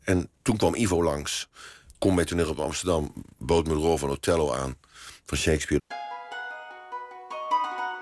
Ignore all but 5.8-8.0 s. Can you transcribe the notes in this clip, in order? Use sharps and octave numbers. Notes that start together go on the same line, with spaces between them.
G#4 F5 G#5
B4
G#4 F#5 A#5
D#5
F#4
B4
F#4
D#5 A#5 C#6
D#4 B5 D#6
F#5 A#5
F#4
F#5 A#5